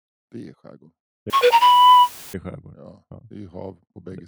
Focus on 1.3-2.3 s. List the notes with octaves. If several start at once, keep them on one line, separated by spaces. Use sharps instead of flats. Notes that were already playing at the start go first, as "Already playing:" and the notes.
C#6
B4
A#5
B5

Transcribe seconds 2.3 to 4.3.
är skärgård. Ja, Ja. Det är hav på bägge